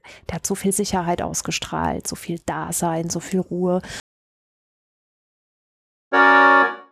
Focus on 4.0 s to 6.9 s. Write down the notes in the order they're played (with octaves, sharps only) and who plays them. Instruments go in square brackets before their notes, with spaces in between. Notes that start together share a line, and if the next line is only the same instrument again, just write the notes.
[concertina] C#4 F#4 A#4 C#5 D5